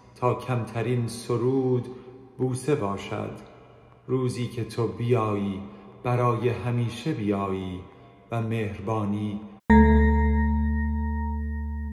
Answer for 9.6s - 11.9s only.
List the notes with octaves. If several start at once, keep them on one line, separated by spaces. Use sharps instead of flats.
D2 A3 A#5 A#6